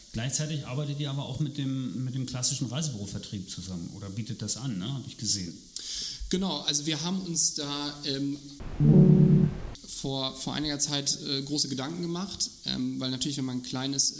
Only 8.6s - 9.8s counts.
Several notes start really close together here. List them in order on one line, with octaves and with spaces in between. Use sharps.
D3 A3 D#3 F#3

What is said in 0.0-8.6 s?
Gleichzeitig arbeitet ihr aber auch mit dem, mit dem klassischen Reisebürovertrieb zusammen oder bietet das an, ne? habe ich gesehen. Genau, also wir haben uns da ähm,